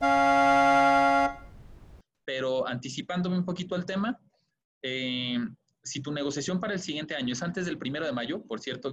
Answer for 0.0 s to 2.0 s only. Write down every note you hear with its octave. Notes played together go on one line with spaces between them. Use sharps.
C#4 F5